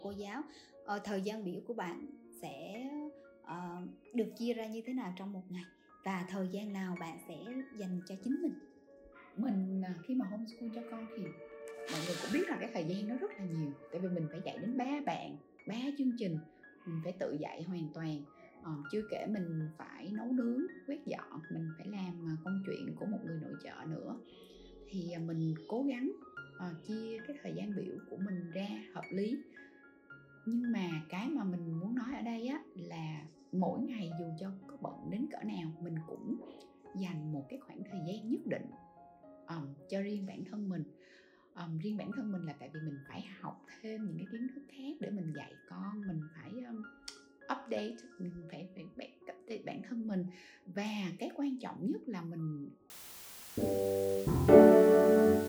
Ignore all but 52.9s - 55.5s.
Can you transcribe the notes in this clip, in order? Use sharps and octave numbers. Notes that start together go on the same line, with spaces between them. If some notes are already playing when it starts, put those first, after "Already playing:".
G2
C2 F2 C3
F#2 G3 A3 D4 F#4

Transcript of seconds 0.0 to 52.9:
cô giáo. Ờ, thời gian biểu của bạn sẽ uh, được chia ra như thế nào trong một ngày? Và thời gian nào bạn sẽ dành cho chính mình? Mình à, khi mà homeschool cho con thì mọi người cũng biết là cái thời gian nó rất là nhiều. Tại vì mình phải dạy đến ba bạn ba chương trình. Mình phải tự dạy hoàn toàn. Ờ, chưa kể mình phải nấu nướng quét dọn mình phải làm à, công chuyện của một người nội trợ nữa. Thì à, mình cố gắng uh, chia cái thời gian biểu của mình ra hợp lý. Nhưng mà cái mà mình muốn nói ở đây á là mỗi ngày dù cho có bận đến cỡ nào mình cũng dành một cái khoảng thời gian nhất định um, cho riêng bản thân mình. Um, riêng bản thân mình là tại vì mình phải học thêm những cái kiến thức khác để mình dạy con mình phải um, update mình phải phải update bản thân mình. Và cái quan trọng nhất là mình